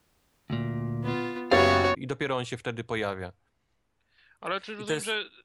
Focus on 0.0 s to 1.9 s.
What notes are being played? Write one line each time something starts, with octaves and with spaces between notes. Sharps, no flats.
D2 A#2
B3 F4
F#1 B3 F#4 G4 C#5 F5 A6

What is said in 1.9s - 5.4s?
I dopiero on się wtedy pojawia. Ale czy rozumiem, jest- że